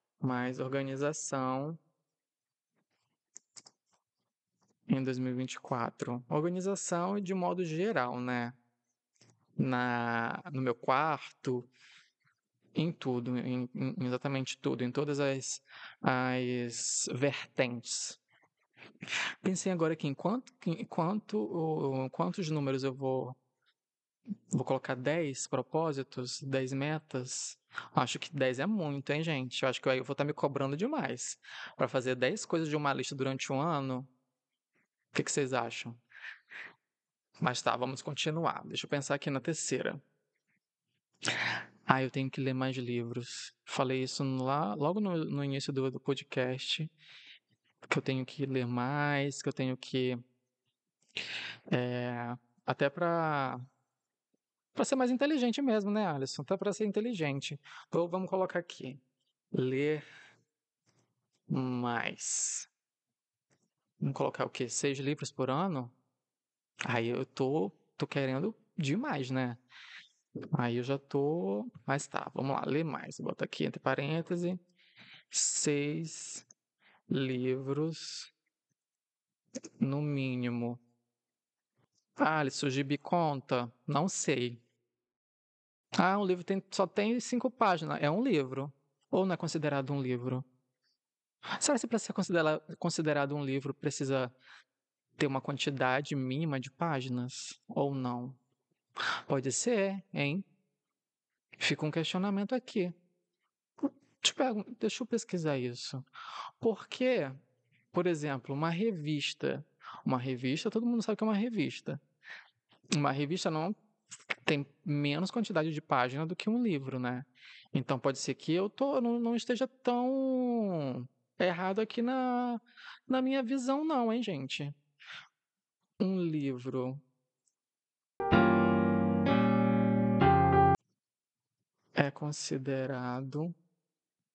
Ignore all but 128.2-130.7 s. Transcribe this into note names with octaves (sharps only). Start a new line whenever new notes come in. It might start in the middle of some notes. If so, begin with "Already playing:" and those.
Already playing: G4 A#4
G2 E3 A#3 C#4 F4
A#2 G3 C#4
F2 C#3 F3 G4
G4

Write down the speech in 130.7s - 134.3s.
é considerado.